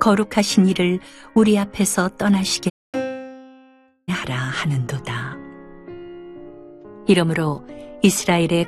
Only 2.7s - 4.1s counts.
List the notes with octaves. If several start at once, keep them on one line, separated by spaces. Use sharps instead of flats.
C4